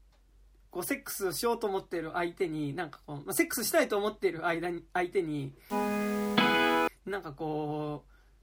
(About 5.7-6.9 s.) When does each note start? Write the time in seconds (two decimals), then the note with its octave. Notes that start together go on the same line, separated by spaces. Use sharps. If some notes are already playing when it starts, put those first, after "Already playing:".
Already playing: G#3 B3 G#4
6.38 B3 E4 G#4 B4